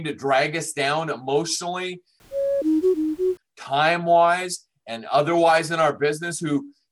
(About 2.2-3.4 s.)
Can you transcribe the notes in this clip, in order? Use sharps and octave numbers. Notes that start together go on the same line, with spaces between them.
C#5
D#4
F#4
D#4
F#4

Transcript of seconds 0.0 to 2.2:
to drag us down emotionally,